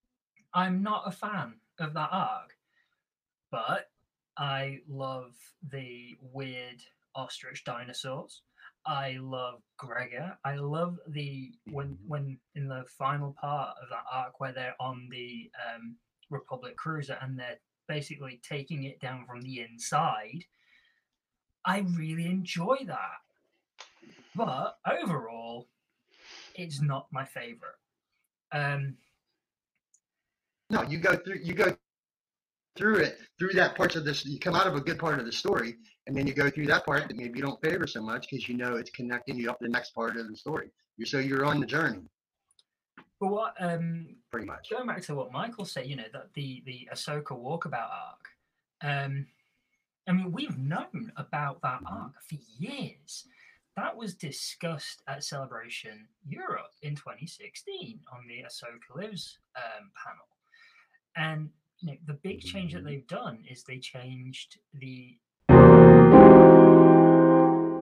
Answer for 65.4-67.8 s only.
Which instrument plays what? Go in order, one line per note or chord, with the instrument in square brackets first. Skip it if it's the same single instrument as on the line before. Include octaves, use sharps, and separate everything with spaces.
[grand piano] E2 C3 F#3 A#3 C4
E3 G#3 C4 D#4 F#4 G4